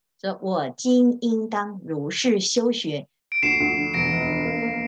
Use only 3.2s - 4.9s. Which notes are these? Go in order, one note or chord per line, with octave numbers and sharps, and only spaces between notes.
D7
D2 C7 E7
D2
D3
E1 A#6 D7
E1
D3
A#3
A#3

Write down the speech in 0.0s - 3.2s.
说我今应当如是修学。